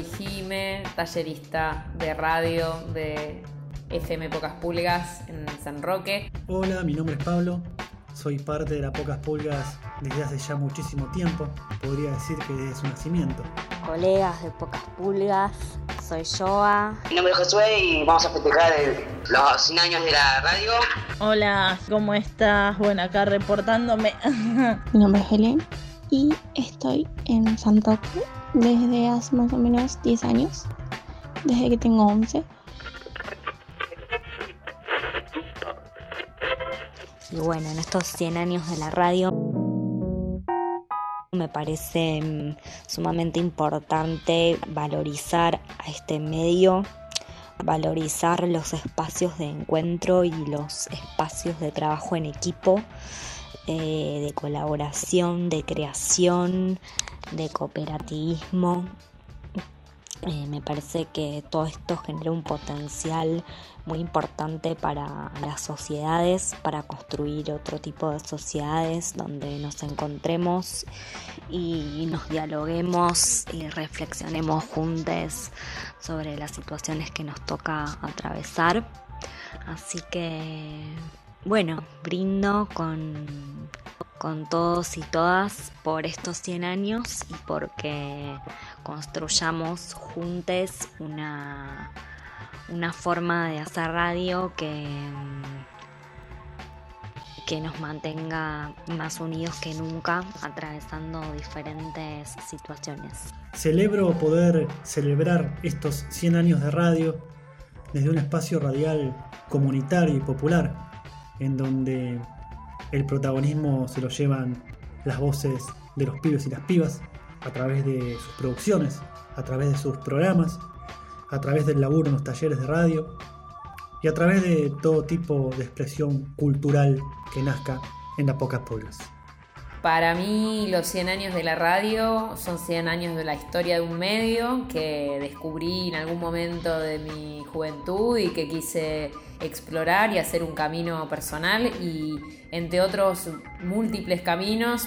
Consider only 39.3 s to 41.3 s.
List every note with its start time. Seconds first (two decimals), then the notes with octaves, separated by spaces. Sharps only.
39.31 C#3 E3 A3
39.52 B2 F#3 G3 A#3 D#4
40.01 A#1 D#2 F#3
40.48 F4 F#5 G5 A#5
40.91 G#5 B5 D#6